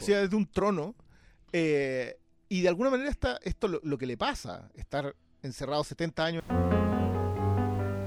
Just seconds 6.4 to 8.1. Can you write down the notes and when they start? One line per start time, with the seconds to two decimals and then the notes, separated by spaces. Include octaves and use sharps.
6.49 F2 B3
6.71 G#3
6.92 F#2 B3
7.15 G#4
7.36 G2 G#4
7.57 B3
7.79 G3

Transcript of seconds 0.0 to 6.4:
hacía desde un trono. eh, y de alguna manera está, esto lo, lo que le pasa, estar encerrado 70 años